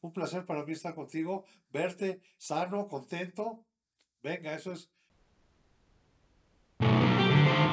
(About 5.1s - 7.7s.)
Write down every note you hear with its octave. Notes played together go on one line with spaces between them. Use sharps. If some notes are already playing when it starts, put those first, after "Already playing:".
B1 A3
F#3 B3
G4
D3
D#3 C5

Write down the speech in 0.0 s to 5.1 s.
Un placer para mí estar contigo, verte sano, contento. Venga, eso es,